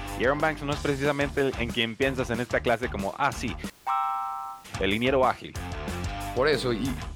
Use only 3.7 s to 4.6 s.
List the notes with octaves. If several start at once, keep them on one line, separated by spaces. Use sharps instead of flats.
G5 A#5 C6 D6 E6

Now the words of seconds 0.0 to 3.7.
Y Aaron Banks no es precisamente en quien piensas en esta clase como, ah, sí,